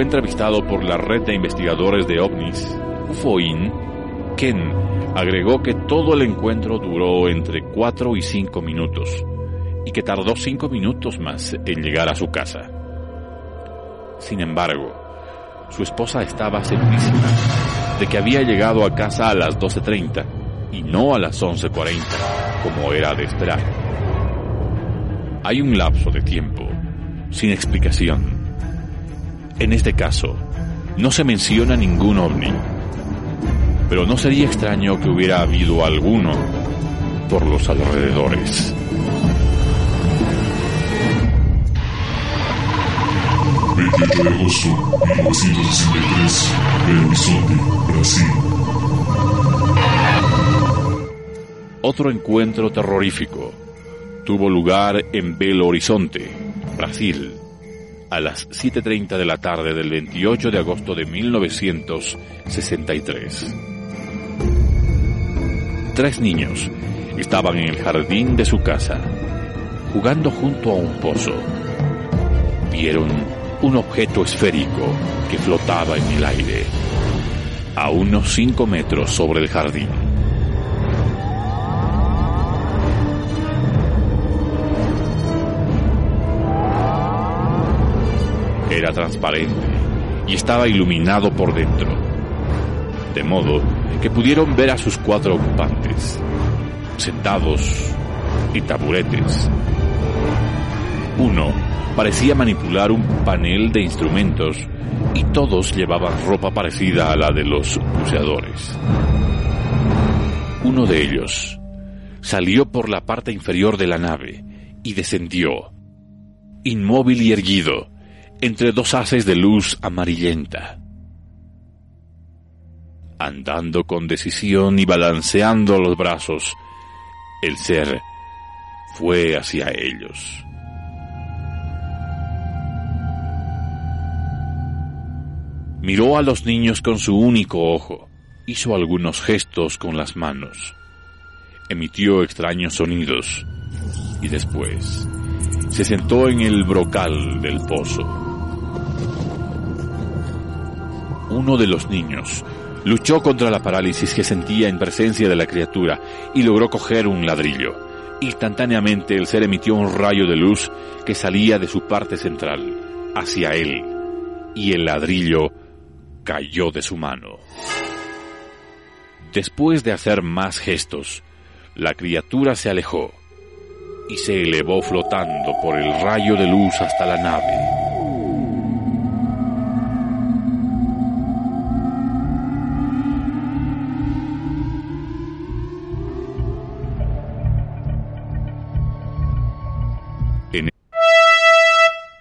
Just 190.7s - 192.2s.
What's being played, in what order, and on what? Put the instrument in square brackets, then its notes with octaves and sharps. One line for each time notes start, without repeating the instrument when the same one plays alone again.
[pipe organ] E5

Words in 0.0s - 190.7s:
entrevistado por la red de investigadores de ovnis, UFOIN, Ken agregó que todo el encuentro duró entre 4 y 5 minutos y que tardó 5 minutos más en llegar a su casa. Sin embargo, su esposa estaba segurísima de que había llegado a casa a las 12.30 y no a las 11.40, como era de esperar. Hay un lapso de tiempo, sin explicación, en este caso, no se menciona ningún ovni, pero no sería extraño que hubiera habido alguno por los alrededores. de agosto 1963, Belo Horizonte, Brasil. Otro encuentro terrorífico tuvo lugar en Belo Horizonte, Brasil, a las 7.30 de la tarde del 28 de agosto de 1963. Tres niños estaban en el jardín de su casa, jugando junto a un pozo. Vieron un objeto esférico que flotaba en el aire, a unos 5 metros sobre el jardín. Transparente y estaba iluminado por dentro, de modo que pudieron ver a sus cuatro ocupantes, sentados y taburetes. Uno parecía manipular un panel de instrumentos y todos llevaban ropa parecida a la de los buceadores. Uno de ellos salió por la parte inferior de la nave y descendió, inmóvil y erguido, entre dos haces de luz amarillenta. Andando con decisión y balanceando los brazos, el ser fue hacia ellos. Miró a los niños con su único ojo, hizo algunos gestos con las manos, emitió extraños sonidos y después se sentó en el brocal del pozo. Uno de los niños luchó contra la parálisis que sentía en presencia de la criatura y logró coger un ladrillo. Instantáneamente el ser emitió un rayo de luz que salía de su parte central hacia él y el ladrillo cayó de su mano. Después de hacer más gestos, la criatura se alejó y se elevó flotando por el rayo de luz hasta la nave. En